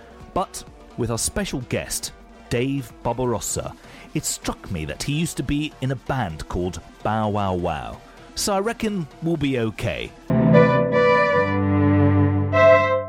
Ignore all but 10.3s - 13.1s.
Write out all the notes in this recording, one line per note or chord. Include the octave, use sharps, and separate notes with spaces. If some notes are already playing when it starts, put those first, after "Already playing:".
Already playing: D2 C3 E3
B4 D5
B4 D5
G2 D3
C5 E5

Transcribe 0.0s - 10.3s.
But with our special guest, Dave Barbarossa, it struck me that he used to be in a band called Bow Wow Wow. So I reckon we'll be okay.